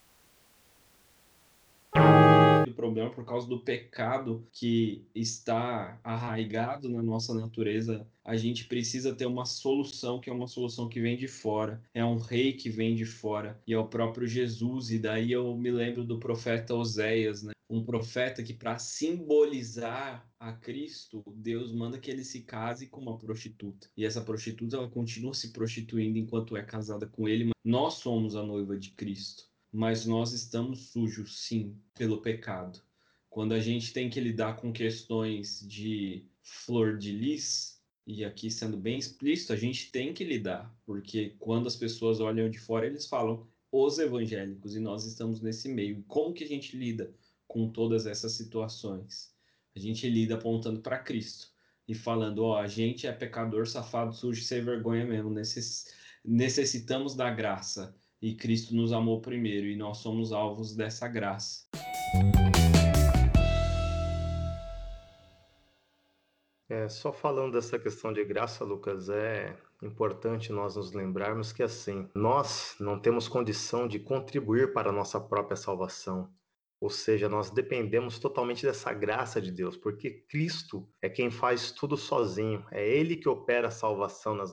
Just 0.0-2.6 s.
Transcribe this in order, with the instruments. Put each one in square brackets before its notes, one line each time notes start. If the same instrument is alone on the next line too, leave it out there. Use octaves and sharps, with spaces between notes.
[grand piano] A2 E3 [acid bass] D#3 [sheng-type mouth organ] G4 C#5 [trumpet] G#4